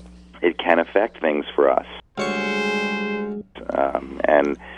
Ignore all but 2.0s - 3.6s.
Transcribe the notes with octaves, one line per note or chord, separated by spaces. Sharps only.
D2 G3 G#3 G#4 C5 C#5 C#6